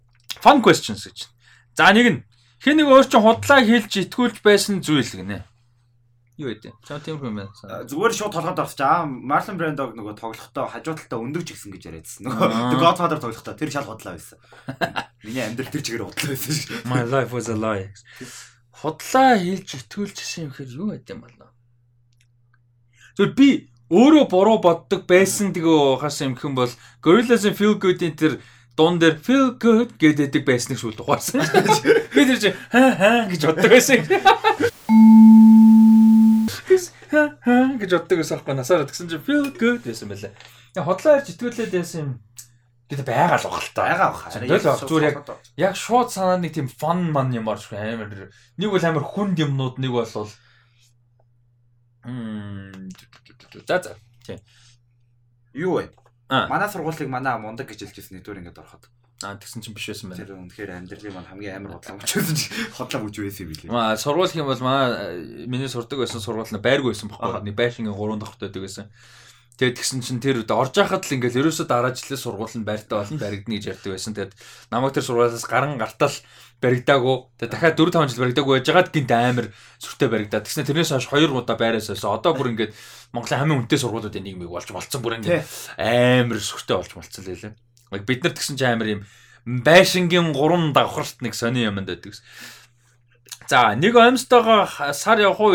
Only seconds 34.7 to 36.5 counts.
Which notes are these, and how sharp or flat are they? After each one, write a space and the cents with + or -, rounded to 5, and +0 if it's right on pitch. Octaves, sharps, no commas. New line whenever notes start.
A3 +10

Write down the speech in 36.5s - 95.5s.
Хаа хаа гэж боддог байсан аахгүй насаараа тэгсэн чи feel good байсан байлаа. Хотлоо ярьж итгүүлээд байсан юм. Гэт байгаа л бахал та. Байгаа бах. Тэгэл зүгээр яг яг шууд санаа нэг тийм fun man юмар шүү амар. Нэг бол амар хүнд юмнууд нэг бол Мм. За за. Юу вэ? Манай сургуулийг манай мундаг гэж хэлжсэн нэгдүгээр ингээд ороход. Аа тэгсэн чинь биш байсан байна. Тэр үнэхээр амьдралын маань хамгийн амар бодлоо өчөөсөн чи хотлоо үж байсан юм билээ. Аа сургууль юм бол манай миний сурдаг байсан сургууль нь байргүй байсан байхгүй. Нэг байшингийн 3 дахь байдаг байсан. Тэгээд тэгсэн чинь тэр орж яхад л ингээл ерөөсөө дараа жилийн сургууль нь байртай болно баригдана гэж ярьдаг байсан. Тэгээд намайг тэр сургуулиас гарan гартал баригдаагүй. Тэгээд дахиад 4 5 жил баригдаагүй байж байгаад гинт амар сүртэй баригдаад. Тэгснэ тэрнээс хойш 2 удаа байраас байсан. Одоо бүр ингээд Монголын хамгийн үнэтэй сургуулиудын нийгмийг болж болцсон бүр ингээд амар сүртэй болж болцсон лээ. Бид нар тэгсэн чинь амар юм байшингийн гурван давхарт нэг сони юмд байдаг. За нэг амьстайгаа сар явах уу?